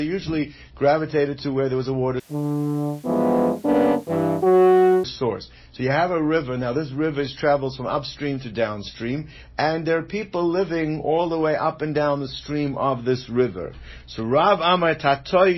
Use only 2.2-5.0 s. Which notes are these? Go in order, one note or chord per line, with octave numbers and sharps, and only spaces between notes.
D3
G2 E3 F3 G#3 B3
G2 D3 A#3 B3 C#4 D4
G2 E3
F#3 F#4